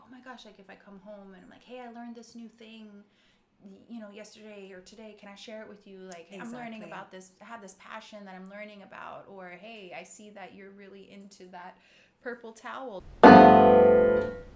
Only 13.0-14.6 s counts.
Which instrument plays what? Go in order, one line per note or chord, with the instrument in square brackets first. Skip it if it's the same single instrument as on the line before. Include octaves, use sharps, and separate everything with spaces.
[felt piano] G2 A3 F5 [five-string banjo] F3 B3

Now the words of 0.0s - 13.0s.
oh my gosh, like if I come home and I'm like, hey, I learned this new thing, you know, yesterday or today, can I share it with you? Like, hey, I'm learning about this, I have this passion that I'm learning about, or hey, I see that you're really into that purple towel.